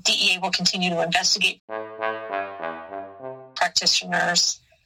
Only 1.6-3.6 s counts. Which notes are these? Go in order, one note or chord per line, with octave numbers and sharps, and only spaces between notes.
A2
A2
G2
E2
G2
C3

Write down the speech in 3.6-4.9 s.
practitioners